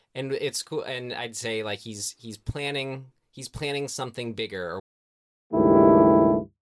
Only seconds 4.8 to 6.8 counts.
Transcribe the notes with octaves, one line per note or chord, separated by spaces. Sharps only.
C#2 G2 D#3 A3 E4 G4